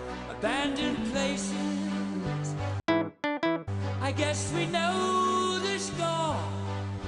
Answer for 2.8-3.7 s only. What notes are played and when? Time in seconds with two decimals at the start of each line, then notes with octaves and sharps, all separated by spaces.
2.88 G#2 E3 E4
3.24 D4
3.43 E3 E4